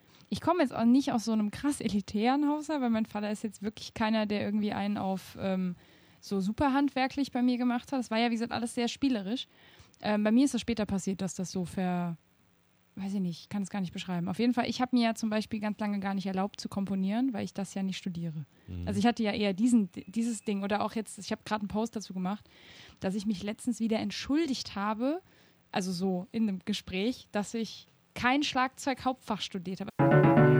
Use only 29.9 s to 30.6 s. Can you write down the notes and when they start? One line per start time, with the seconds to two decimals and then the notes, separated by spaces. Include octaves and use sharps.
29.99 C#3 E3
30.11 D3 F#3
30.23 C#3 E3
30.37 B2 D3